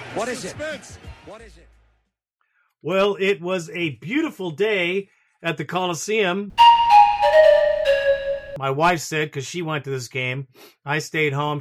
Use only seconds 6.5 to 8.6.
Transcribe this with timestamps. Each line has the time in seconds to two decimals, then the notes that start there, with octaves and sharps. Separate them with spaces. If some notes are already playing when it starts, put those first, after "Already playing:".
6.58 A#5
6.90 G#5
7.22 D5
7.32 D#5
7.43 D5
7.85 C#5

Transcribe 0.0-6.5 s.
What is it? What is it? Well, it was a beautiful day at the Coliseum.